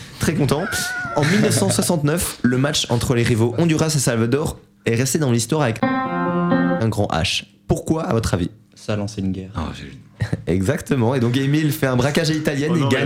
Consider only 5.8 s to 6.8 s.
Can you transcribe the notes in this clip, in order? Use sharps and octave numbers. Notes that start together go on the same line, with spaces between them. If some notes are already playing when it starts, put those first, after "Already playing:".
C4
F3
F3
C4